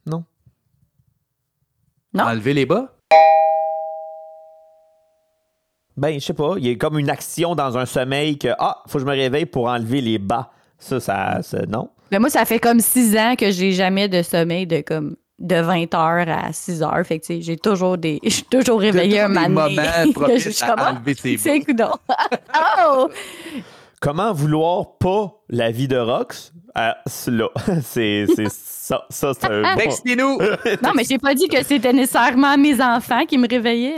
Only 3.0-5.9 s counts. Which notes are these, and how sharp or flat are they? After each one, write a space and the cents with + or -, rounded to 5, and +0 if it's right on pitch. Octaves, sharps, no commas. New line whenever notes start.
D#5 +40 G5 +40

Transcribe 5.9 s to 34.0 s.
Ben, je sais pas. Il y a comme une action dans un sommeil que Ah, faut que je me réveille pour enlever les bas. Ça, ça, ça- non. Mais moi, ça fait comme six ans que j'ai jamais de sommeil de comme de 20 heures à 6 heures. Fait que, tu sais, j'ai toujours des. Je suis toujours réveillée un matin. à enlever ses bas. Oh! Comment vouloir pas la vie de Rox? Ah, c'est là. c'est ça. Ça, c'est un. bon- Textez-nous! Non, mais j'ai pas dit que c'était nécessairement mes enfants qui me réveillaient.